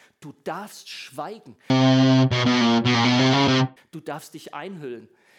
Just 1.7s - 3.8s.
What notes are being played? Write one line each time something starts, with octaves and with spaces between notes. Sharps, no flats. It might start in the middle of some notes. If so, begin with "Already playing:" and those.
Already playing: C3
B2
B2
A#2
B2
A#2
B2
C3
C#3
C3